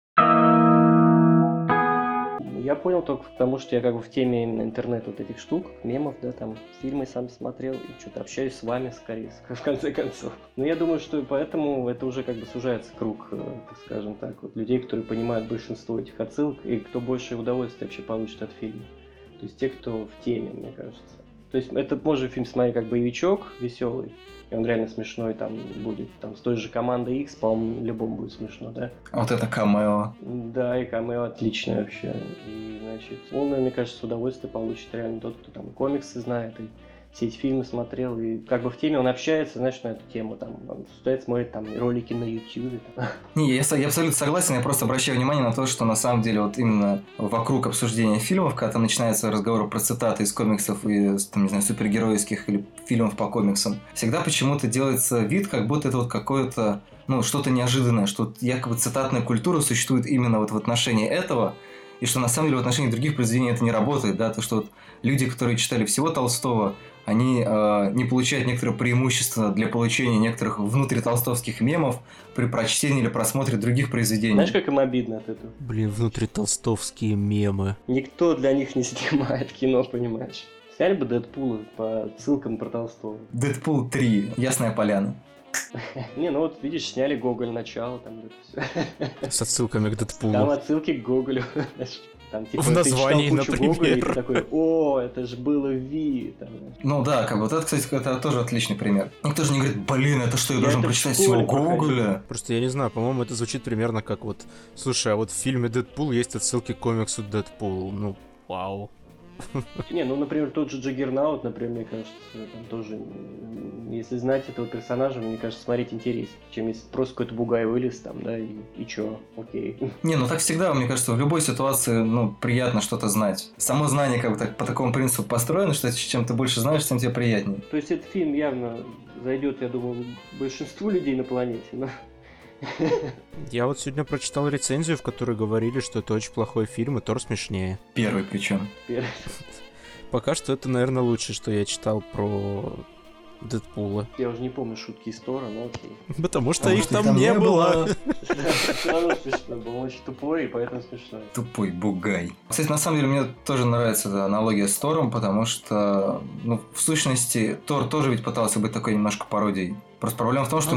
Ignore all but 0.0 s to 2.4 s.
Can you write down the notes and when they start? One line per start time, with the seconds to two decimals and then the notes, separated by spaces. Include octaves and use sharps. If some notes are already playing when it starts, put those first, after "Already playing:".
0.18 E3 A#3 D#5 E5 E6
1.70 B3 G#4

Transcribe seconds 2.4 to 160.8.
я понял только потому, что я как бы в теме именно интернета вот этих штук, мемов, да, там, фильмы сам смотрел, и что-то общаюсь с вами, скорее, в конце концов. Но я думаю, что поэтому это уже как бы сужается круг, э, так скажем так, вот людей, которые понимают большинство этих отсылок, и кто больше удовольствия вообще получит от фильма. То есть те, кто в теме, мне кажется. То есть это можно фильм смотреть как боевичок веселый, и он реально смешной там будет. Там с той же командой X, по-моему, любому будет смешно, да? А Вот это камео. Да, и камео отличный вообще. И, значит, он, мне кажется, с удовольствием получит реально тот, кто там комиксы знает и все эти фильмы смотрел, и как бы в теме он общается, знаешь, на эту тему, там, он стоит, смотрит там ролики на YouTube. Там. Не, я, я абсолютно согласен, я просто обращаю внимание на то, что на самом деле вот именно вокруг обсуждения фильмов, когда там начинается разговор про цитаты из комиксов и, там, не знаю, супергеройских или фильмов по комиксам, всегда почему-то делается вид, как будто это вот какое-то, ну, что-то неожиданное, что якобы цитатная культура существует именно вот в отношении этого, и что на самом деле в отношении других произведений это не работает, да, то что вот люди, которые читали всего Толстого, они э, не получают некоторые преимущества для получения некоторых внутритолстовских мемов при прочтении или просмотре других произведений. Знаешь, как им обидно от этого? Блин, внутритолстовские мемы. Никто для них не снимает кино, понимаешь? Сняли бы Дэдпула по ссылкам про Толстого. Дэдпул 3. Ясная поляна. Не, ну вот видишь, сняли Гоголь начало, там это все. С отсылками к Там Дэдпулу. отсылки к Гоголю. Там, типа, В ты названии, читал кучу Гоголя, и например. ты такой, о, это же было Ви. Там. Ну да, как бы вот это, кстати, это тоже отличный пример. Никто же не говорит, блин, это что, я, Я должен прочитать проходил». Гоголя? Просто я не знаю, по-моему, это звучит примерно как вот... Слушай, а вот в фильме Дэдпул есть отсылки к комиксу Дэдпул. Ну, вау. Не, ну, например, тот же Джаггернаут, например, мне кажется, там тоже, если знать этого персонажа, мне кажется, смотреть интереснее, чем если просто какой-то бугай вылез там, да, и, и чё, окей. Не, ну так всегда, мне кажется, в любой ситуации, ну, приятно что-то знать. Само знание как бы так, по такому принципу построено, что чем ты больше знаешь, тем тебе приятнее. То есть этот фильм явно зайдет, я думаю, большинству людей на планете, но Я вот сегодня прочитал рецензию, в которой говорили, что это очень плохой фильм, и Тор смешнее. Первый причем. первый- Пока что это, наверное, лучшее, что я читал про Дэдпула. я уже не помню шутки из Тора, но окей. Потому что Потому их что там не было. Равно смешно, был очень тупой, и поэтому смешно. Тупой бугай. Кстати, на самом деле, мне тоже нравится эта аналогия с Тором, потому что, ну, в сущности, Тор тоже ведь пытался быть такой немножко пародией Просто проблема в том, что Ну